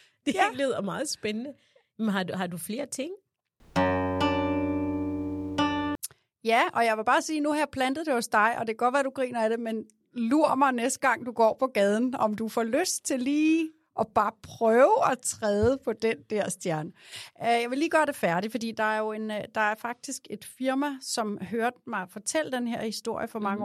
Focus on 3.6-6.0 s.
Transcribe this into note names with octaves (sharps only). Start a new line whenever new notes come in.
F#2
D4
D4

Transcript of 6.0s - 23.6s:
Ja, og jeg vil bare sige, nu har jeg plantet det hos dig, og det kan godt være, du griner af det, men lur mig næste gang, du går på gaden, om du får lyst til lige at bare prøve at træde på den der stjerne. Øh, Jeg vil lige gøre det færdigt, fordi der er jo en, øh, der er faktisk et firma, som hørte mig fortælle den her historie for mange Mhm.